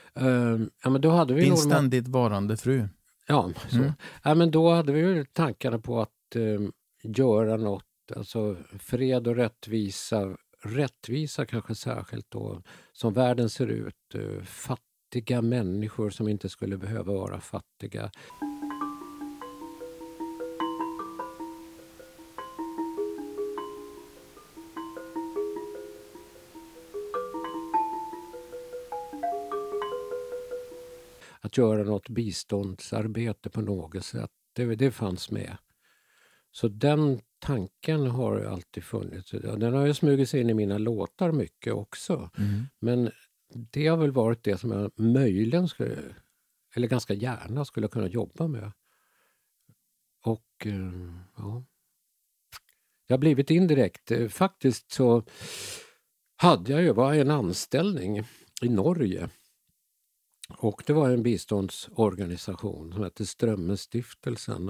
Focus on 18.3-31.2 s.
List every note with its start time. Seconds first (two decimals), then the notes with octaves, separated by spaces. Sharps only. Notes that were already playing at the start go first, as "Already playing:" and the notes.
Already playing: B5
18.42 D4
18.62 D4
18.70 C6
18.81 D4 D6
19.01 F4
19.21 D4
19.41 B4 C6
19.61 E4
19.81 B4
20.01 E4
20.20 E4
20.40 B4
20.60 E4 C6
20.79 E4 B5
20.99 A4 D6
21.19 C5 B5
21.40 E4
21.59 E4
21.79 C5
22.00 C5
22.18 E4
22.38 C5 C6
22.59 E4
22.78 E4
22.97 G#4
23.18 D4
23.38 G#4
23.58 F4 C6
23.77 D4
23.97 F4
24.17 C5
24.37 A4
24.57 E4
24.76 E4 C6
24.97 C5
25.16 E4
25.36 G#4
25.56 F4
25.75 C5
25.96 C5
26.15 F4
26.35 C5
26.55 E4
26.75 B4
26.94 G#4
27.14 B4 D6
27.34 E4
27.44 C6
27.54 E4
27.74 F4 A5
27.93 F4
28.13 F4
28.33 B4
28.52 B4
28.73 B4
28.92 B4 G#5
29.13 D4
29.23 F5
29.32 G#4
29.52 G#4 D6
29.72 G#4
29.82 C6
29.92 B4
30.11 B4
30.32 B4
30.51 B4
30.71 F4
30.91 B4